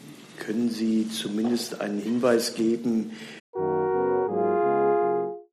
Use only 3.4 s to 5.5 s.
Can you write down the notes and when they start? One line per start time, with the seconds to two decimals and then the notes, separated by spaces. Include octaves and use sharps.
3.56 F#2 D#3 A#3 F#4 A#4
3.92 F#2 C#3 F#3 B3
4.27 G#2 F#3 A#3 F4 G#4
4.63 C#3 G#3 B3
4.98 C#3 F#3 A#3